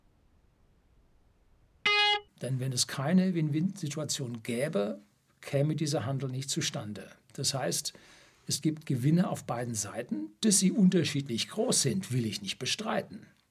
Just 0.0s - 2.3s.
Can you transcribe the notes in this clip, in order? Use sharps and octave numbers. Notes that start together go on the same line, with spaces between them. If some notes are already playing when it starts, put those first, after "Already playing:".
G#4